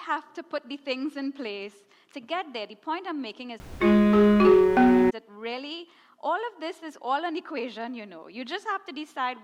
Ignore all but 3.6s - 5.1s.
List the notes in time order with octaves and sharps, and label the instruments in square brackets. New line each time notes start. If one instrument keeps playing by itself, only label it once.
[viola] G#3 [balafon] F4
[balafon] G#4
F#4
[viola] F#3 [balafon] G#4
[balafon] B3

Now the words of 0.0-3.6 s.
have to put the things in place to get there. The point I'm making is